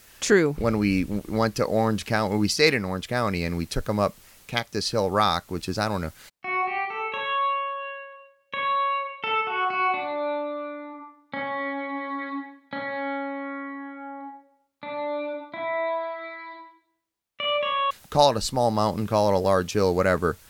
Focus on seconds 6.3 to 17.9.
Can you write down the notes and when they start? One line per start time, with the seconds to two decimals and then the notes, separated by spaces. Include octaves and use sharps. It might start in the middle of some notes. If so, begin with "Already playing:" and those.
6.44 F#4
6.67 G4
6.90 A4
7.14 C#5
8.54 C#5
9.24 A4
9.47 F#4
9.70 F#4
9.94 D4
11.34 C#4
12.73 C#4
14.83 D4
15.54 E4
17.40 D5
17.63 C#5